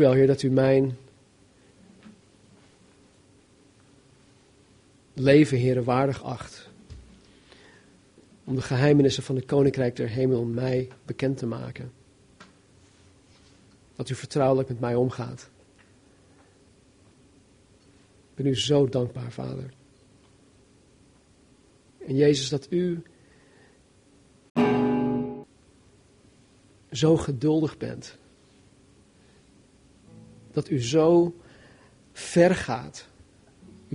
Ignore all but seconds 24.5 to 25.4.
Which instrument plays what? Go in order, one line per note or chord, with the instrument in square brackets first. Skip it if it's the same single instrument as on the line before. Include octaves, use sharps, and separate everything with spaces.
[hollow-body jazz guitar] D2 B2 G4 G#4 F#5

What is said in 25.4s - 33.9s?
zo geduldig bent. Dat u zo ver gaat. U